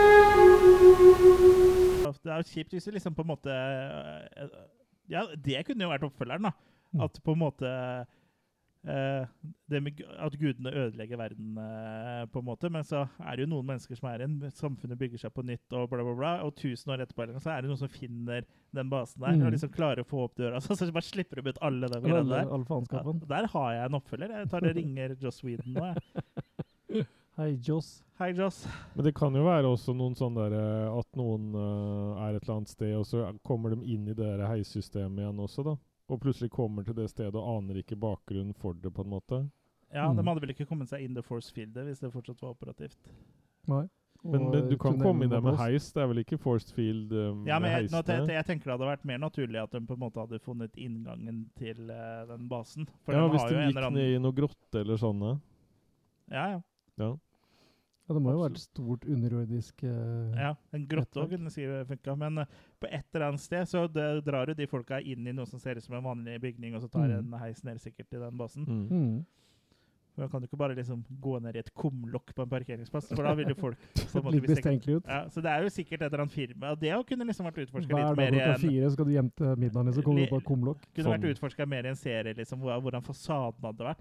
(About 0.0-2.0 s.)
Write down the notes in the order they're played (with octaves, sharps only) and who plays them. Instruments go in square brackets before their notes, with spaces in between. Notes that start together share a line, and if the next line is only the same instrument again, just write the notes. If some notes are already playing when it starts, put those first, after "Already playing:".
Already playing: [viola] G#4
F#4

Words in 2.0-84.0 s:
det er jo kjipt hvis du liksom på en måte eh, Ja, det kunne jo vært oppfølgeren, da. Mm. At på en måte eh, det med, At gudene ødelegger verden, eh, på en måte. Men så er det jo noen mennesker som er igjen. Samfunnet bygger seg på nytt, og bla, bla, bla. Og tusen år etterpå så er det noen som finner den basen der Mm. og liksom klarer å få opp døra. Så, så bare slipper de ut alle de greiene der. alle Ja, der har jeg en oppfølger. Jeg tar det ringer Joss Whedon nå. jeg. Hei, Joss. Hei, Joss. Men det kan jo være også noen sånn der eh, at noen uh, er et eller annet sted, og så kommer de inn i det heissystemet igjen også, da. Og plutselig kommer til det stedet og aner ikke bakgrunnen for det, på en måte. Ja, Mm. De hadde vel ikke kommet seg in the force fieldet hvis det fortsatt var operativt. Nei. Men, men du kan komme inn der med heis. Det er vel ikke Forced Field um, Ja, men jeg, nå, jeg, jeg tenker det hadde vært mer naturlig at de på en måte hadde funnet inngangen til uh, den basen. For ja, den hvis har de jo en gikk ned i noe grotte eller sånne. Ja, ja. Ja. Ja, det må jo være et stort underjordisk uh, ja en grotte òg kunne si funka. Men uh, på et eller annet sted så det, drar jo de folka inn i noe som ser ut som en vanlig bygning, og så tar Mm. en heis ned sikkert til den basen. Mm. Mm. For Da kan du ikke bare liksom gå ned i et kumlokk på en parkeringsplass, for da vil jo folk på en måte Litt mistenkelig ut. Ja, så det er jo sikkert et eller annet firma. Og det kunne liksom vært utforska litt mer i klokka en fire skal du hjem til middagen, så kommer du på et kumlokk. kunne vært Sånn. utforska mer i en serie, liksom, hvordan fasaden hadde vært.